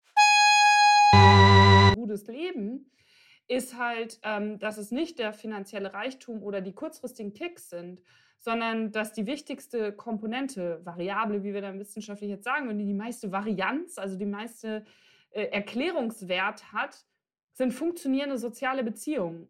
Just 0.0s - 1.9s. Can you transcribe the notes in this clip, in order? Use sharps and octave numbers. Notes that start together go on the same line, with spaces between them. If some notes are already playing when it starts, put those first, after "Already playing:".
G#5
G2 B5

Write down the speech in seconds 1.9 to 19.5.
gutes Leben, ist halt, ähm, dass es nicht der finanzielle Reichtum oder die kurzfristigen Kicks sind, sondern dass die wichtigste Komponente, Variable, wie wir dann wissenschaftlich jetzt sagen, die die meiste Varianz, also die meiste äh, Erklärungswert hat, sind funktionierende soziale Beziehungen.